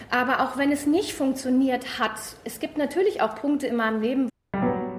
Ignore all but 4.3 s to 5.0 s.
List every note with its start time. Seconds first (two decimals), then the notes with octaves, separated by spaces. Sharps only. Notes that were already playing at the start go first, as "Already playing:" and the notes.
4.54 G3
4.62 F#3 B3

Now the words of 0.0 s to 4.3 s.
Aber auch wenn es nicht funktioniert hat, es gibt natürlich auch Punkte in meinem Leben,